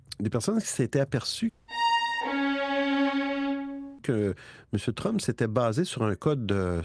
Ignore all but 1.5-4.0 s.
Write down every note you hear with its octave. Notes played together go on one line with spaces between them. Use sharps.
A#5
C#4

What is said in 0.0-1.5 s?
des personnes qui s'étaient aperçues